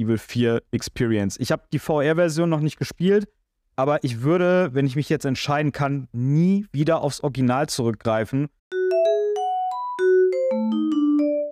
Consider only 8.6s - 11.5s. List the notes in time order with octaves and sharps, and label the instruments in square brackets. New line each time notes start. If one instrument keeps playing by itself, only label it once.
[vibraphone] F#4
E5
G#4
F#5
B5
F#4
C5
A3
D#4
D4
D5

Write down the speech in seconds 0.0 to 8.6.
Evil 4 Experience. Ich habe die VR-Version noch nicht gespielt, aber ich würde, wenn ich mich jetzt entscheiden kann, nie wieder aufs Original zurückgreifen,